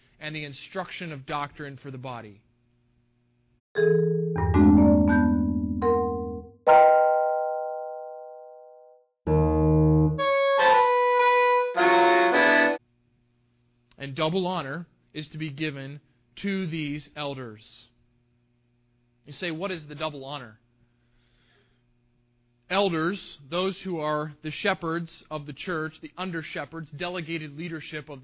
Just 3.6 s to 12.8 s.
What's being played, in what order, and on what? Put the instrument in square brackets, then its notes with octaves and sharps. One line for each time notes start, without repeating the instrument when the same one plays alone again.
[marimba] E3 G#4 A4
E2 G2
G#3 A3 C4 D4 F#4
A#3 D5
B3 A5 F#6 G6
A#4 F#5 C6
[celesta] B4 D#5 G5 A#5 C6 F6
[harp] D#2
[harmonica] C#5
C5 A5 B5
B4
B4
F#3 F4 F#4
B3 D4 E4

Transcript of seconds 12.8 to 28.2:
And double honor is to be given to these elders. You say, what is the double honor? Elders, those who are the shepherds of the church, the under shepherds, delegated leadership of